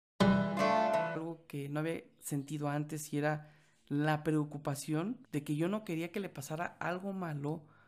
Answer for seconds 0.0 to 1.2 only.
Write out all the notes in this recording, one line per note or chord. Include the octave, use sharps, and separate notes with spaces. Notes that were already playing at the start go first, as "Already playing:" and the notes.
E3 G3
A3 D4 F4
E3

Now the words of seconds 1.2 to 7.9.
algo que no había sentido antes y era la preocupación de que yo no quería que le pasara algo malo